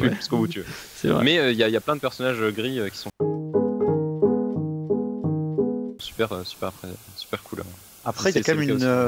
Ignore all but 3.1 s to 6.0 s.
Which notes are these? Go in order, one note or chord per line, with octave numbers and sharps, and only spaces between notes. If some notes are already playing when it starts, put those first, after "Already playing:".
D#3 G#4
G#3 B3 B4
G#4
D#3 A#4
G#3 B3
D#3
G#3 B3
D#3
G#3 B3